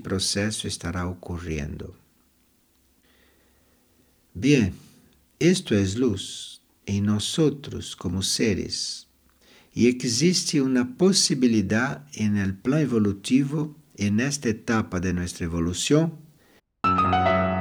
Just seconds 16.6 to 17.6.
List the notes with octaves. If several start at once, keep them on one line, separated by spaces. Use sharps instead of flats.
F#2 E6
D#6
F#2
F#5
F#3 E5